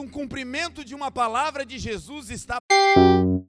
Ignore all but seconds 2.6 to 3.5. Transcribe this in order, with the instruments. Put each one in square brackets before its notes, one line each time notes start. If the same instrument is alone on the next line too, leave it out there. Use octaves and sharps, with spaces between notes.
[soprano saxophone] G4 [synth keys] C7
[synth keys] F#2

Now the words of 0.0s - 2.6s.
um cumprimento de uma palavra de Jesus está